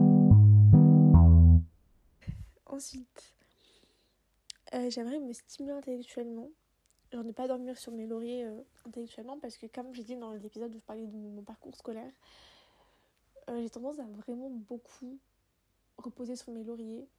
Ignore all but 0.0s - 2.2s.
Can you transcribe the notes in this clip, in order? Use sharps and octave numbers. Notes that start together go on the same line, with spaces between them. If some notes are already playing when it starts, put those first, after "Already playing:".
Already playing: D#3 G3 B3
G#2
D#3 G3 B3
E2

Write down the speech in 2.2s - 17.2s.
Ensuite, euh, j'aimerais me stimuler intellectuellement. Genre ne pas dormir sur mes lauriers euh, intellectuellement parce que comme j'ai dit dans l'épisode où je parlais de mon parcours scolaire, euh, j'ai tendance à vraiment beaucoup reposer sur mes lauriers.